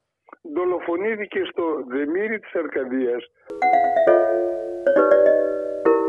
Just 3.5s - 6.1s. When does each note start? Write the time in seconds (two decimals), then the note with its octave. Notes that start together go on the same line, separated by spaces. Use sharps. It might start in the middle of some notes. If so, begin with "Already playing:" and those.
Already playing: E4 G#4 B4
3.62 F#5
3.73 F5
3.84 F5
3.96 E5
4.07 F4 A4 C#5 D#5
4.87 C#5
4.96 D#4 G4 B4 D5
5.11 D5
5.26 D#5
5.85 E4 G4 A#4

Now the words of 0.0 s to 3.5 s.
δολοφονήθηκε στο Δεμύρι της Αρκαδίας